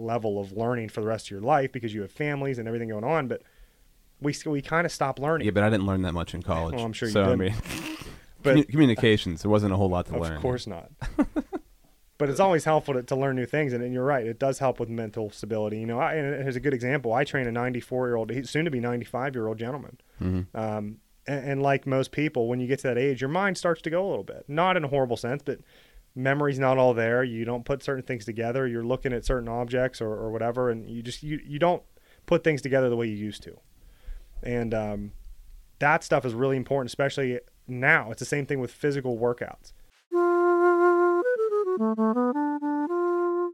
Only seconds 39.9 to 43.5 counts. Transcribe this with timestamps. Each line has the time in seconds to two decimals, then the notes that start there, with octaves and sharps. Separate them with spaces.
40.12 F4
41.23 B4
41.37 A4
41.50 G#4
41.65 F#4
41.78 A3
41.97 A3
42.14 B3
42.34 D4
42.61 D4
42.88 F4